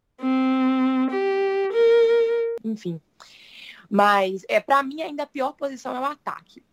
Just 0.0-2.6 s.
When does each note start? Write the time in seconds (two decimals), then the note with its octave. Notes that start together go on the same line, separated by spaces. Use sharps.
0.21 C4
1.11 G4
1.72 A#4